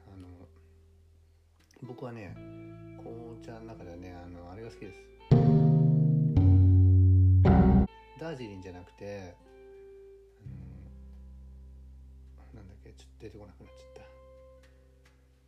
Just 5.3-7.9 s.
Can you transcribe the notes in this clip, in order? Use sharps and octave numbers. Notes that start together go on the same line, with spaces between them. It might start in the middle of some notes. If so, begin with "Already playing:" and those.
C3 D#3 A#3
F#2
E1 C2 F#3 G3